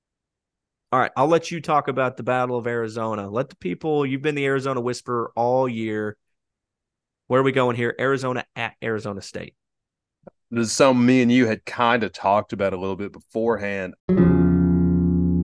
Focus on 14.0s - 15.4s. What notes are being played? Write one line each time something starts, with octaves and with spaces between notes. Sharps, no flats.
F#3
E2 C#3 F3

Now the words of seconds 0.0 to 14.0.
All right, I'll let you talk about the Battle of Arizona. Let the people, you've been the Arizona Whisperer all year. Where are we going here? Arizona at Arizona State. This is something me and you had kind of talked about a little bit beforehand.